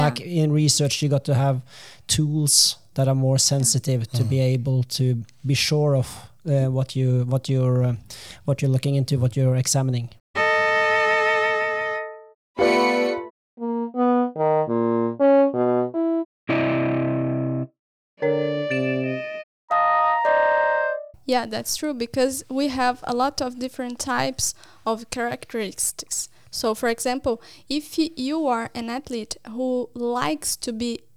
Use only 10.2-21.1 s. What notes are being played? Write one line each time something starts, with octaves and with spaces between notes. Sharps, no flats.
A4 D#5
A3 B3 F4 G4 B4 D5 B5 C#7
A#3
B3
D#3
A#2
C#4
B2
E4
C3 E4 D5 D#5
D3 A#4 C#5 D5
C3 A6 D7 E7
D#5
D#5 F5 A5 A#5
C5 D5 D#5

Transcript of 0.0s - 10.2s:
Like in research, you got to have tools that are more sensitive to be able to be sure of uh, what you what you're uh, what you're looking into, what you're examining.